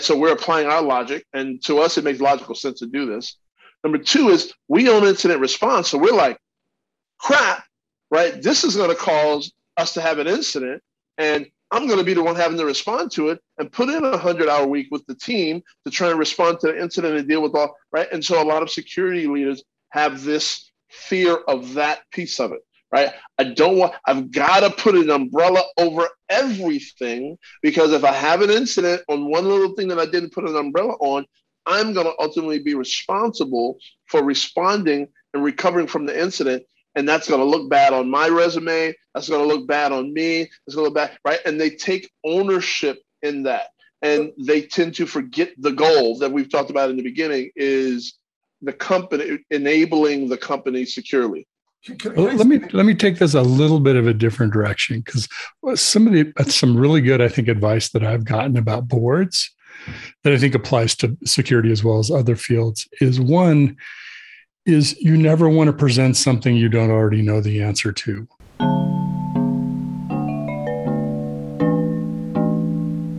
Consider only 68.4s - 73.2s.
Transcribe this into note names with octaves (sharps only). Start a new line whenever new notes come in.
D3 F#3 B3 A5
D3 F#3 B3
D3 A3 D4 F#5
E5
D5
B4
D3 A3 D4
E3 A3 D4 B4
E3 A3 D4